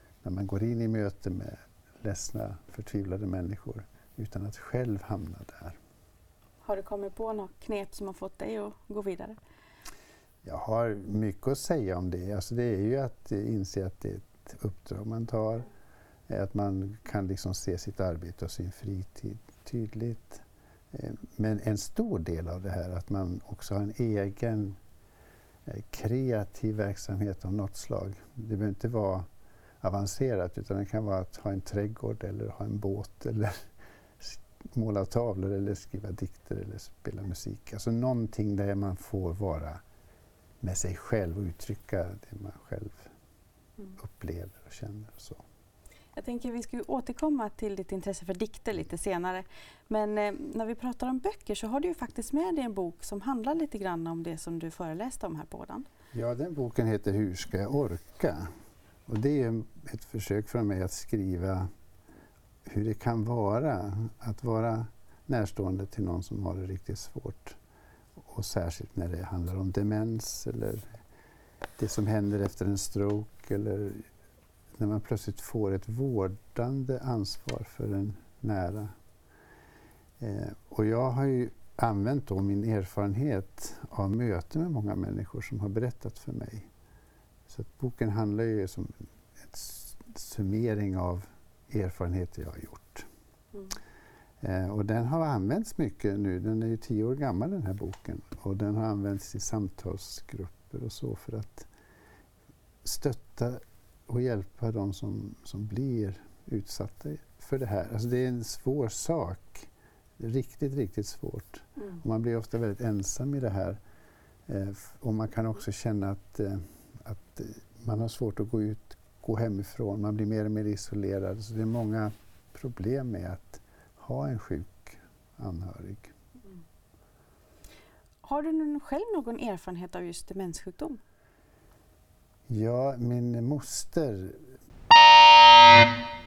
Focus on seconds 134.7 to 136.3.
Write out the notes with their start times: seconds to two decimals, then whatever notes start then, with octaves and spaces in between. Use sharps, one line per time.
134.91 D5 A#5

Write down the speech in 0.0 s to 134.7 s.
när man går in i möte med ledsna, förtvivlade människor utan att själv hamna där. Har du kommit på något knep som har fått dig att gå vidare? Jag har mycket att säga om det. Alltså det är ju att inse att det är ett uppdrag man tar. Att man kan liksom se sitt arbete och sin fritid tydligt. Eh, men en stor del av det här att man också har en egen eh, kreativ verksamhet av något slag. Det behöver inte vara avancerat utan det kan vara att ha en trädgård eller ha en båt eller måla tavlor eller skriva dikter eller spela musik. Alltså någonting där man får vara med sig själv och uttrycka det man själv mm. upplever och känner. Och så. Jag tänker vi ska återkomma till ditt intresse för dikter lite senare. Men eh, när vi pratar om böcker så har du ju faktiskt med dig en bok som handlar lite grann om det som du föreläste om här på Åland. Ja, den boken heter Hur ska jag orka? Och det är ett försök från mig att skriva hur det kan vara att vara närstående till någon som har det riktigt svårt. Och särskilt när det handlar om demens eller det som händer efter en stroke eller när man plötsligt får ett vårdande ansvar för en nära. Eh, och jag har ju använt då min erfarenhet av möten med många människor som har berättat för mig. Så boken handlar ju som en summering av erfarenheter jag har gjort. Mm. Eh, och den har använts mycket nu. Den är ju tio år gammal den här boken och den har använts i samtalsgrupper och så för att stötta och hjälpa de som, som blir utsatta för det här. Alltså det är en svår sak. Riktigt, riktigt svårt. Mm. Och man blir ofta väldigt ensam i det här. Eh, och man kan också känna att, eh, att eh, man har svårt att gå ut, gå hemifrån, man blir mer och mer isolerad. Så det är många problem med att ha en sjuk anhörig. Mm. Har du själv någon erfarenhet av just demenssjukdom? Ja, min moster